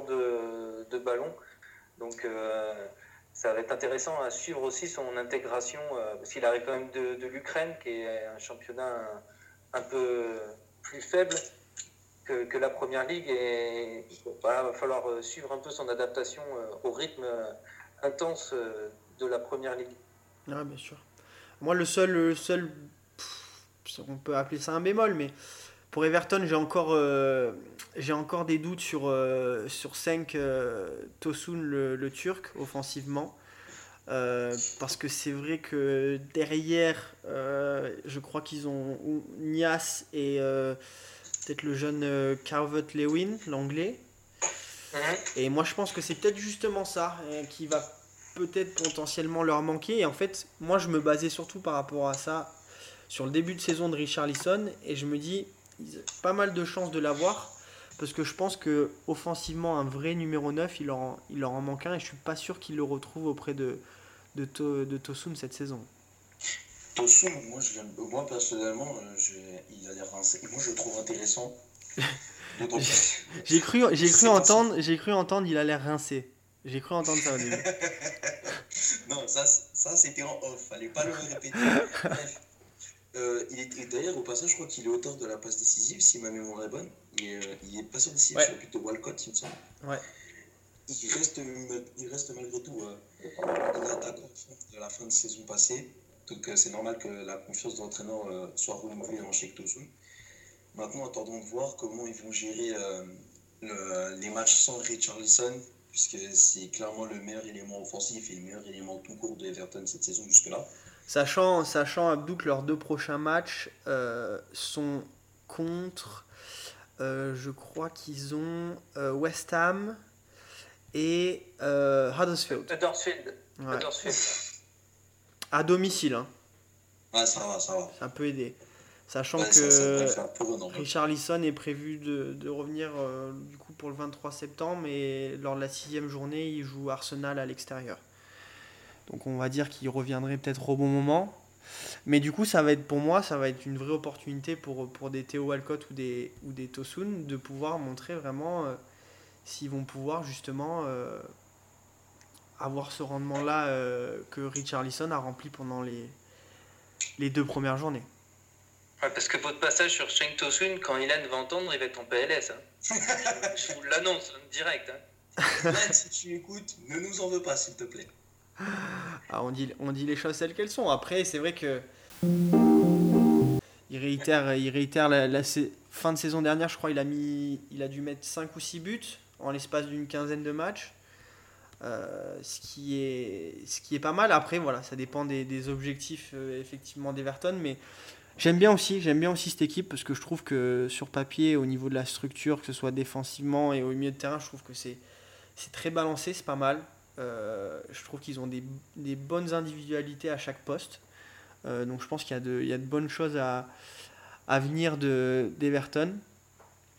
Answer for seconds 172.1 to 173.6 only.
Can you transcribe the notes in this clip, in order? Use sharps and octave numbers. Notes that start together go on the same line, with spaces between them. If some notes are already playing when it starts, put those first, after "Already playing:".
F3
A#3 D#4 G4
F3
A#3 D#4 G4
C3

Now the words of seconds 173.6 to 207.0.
il réitère, il réitère la, fin de saison dernière, je crois, il a, mis, il a dû mettre 5 ou 6 buts en l'espace d'une quinzaine de matchs. Euh, ce, qui est, ce qui est pas mal. Après, voilà, ça dépend des, objectifs euh, effectivement d'Everton, mais j'aime bien aussi, j'aime bien aussi cette équipe parce que je trouve que sur papier, au niveau de la structure, que ce soit défensivement et au milieu de terrain, je trouve que c'est c'est très balancé, c'est pas mal. Euh, je trouve qu'ils ont des, des, bonnes individualités à chaque poste. donc je pense qu'il y, a de, il y a de bonnes choses à, à venir d'Everton.